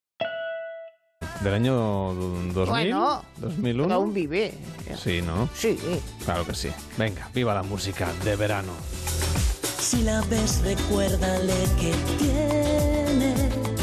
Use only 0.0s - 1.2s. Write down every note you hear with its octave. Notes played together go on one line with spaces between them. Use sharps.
E5 F#6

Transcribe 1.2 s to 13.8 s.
del año 2000, Bueno, 2001. aún vive. Sí, ¿no? Sí. Claro que sí. Venga, viva la música de verano. Si la ves, recuérdale que tiene